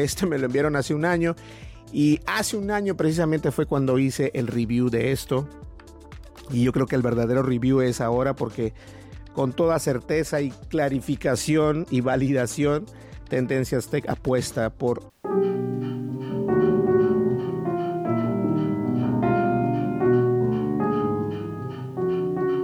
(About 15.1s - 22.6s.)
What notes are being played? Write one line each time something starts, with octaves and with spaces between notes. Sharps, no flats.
G#4
B1 G4
B2
D3
D3
C3
F1
D#2 F#4
E1
A2 F#4
A1
C3
E3
E3 F4
E3
A#2 E4
C2
D#3
G#1
B2
C#2
C2 F4
B2
D3
E1
B2 F#4
B2
D2
D3
A#1 G#4
G#2
E3
E3
C3
C3
F2 F#4
D3
C#3 F#4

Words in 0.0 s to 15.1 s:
este me lo enviaron hace un año y hace un año precisamente fue cuando hice el review de esto. Y yo creo que el verdadero review es ahora porque con toda certeza y clarificación y validación, Tendencias Tech apuesta por